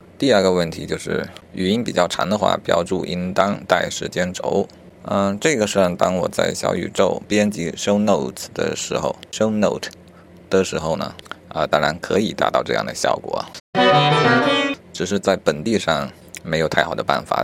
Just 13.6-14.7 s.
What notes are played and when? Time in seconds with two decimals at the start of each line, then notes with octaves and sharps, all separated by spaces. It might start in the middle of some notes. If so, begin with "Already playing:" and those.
13.75 F#3 B3 F#4
13.92 D3
14.10 D#3 G4 A4
14.24 B2 A#3
14.41 C#4 D4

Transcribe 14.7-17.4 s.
只是在本地上没有太好的办法。